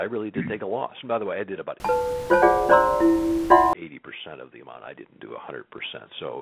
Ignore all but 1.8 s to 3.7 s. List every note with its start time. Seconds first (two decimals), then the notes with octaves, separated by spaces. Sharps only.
1.84 B4 A5
2.30 F4 C5 C#5 A5
2.42 F4 G#4 D5 F#5
2.69 D4 C5 D5 A#5 C6 E6
3.00 E4
3.50 D#4 F4 D5 E5 F#5 C6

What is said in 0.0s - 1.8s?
really did take a loss? And by the way, I did about